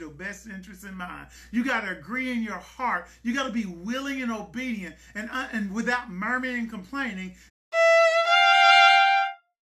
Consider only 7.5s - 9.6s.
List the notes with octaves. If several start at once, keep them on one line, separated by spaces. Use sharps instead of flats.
E5
F5 G5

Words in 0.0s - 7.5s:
your best interest in mind. You got to agree in your heart. You got to be willing and obedient and, uh, and without murmuring and complaining.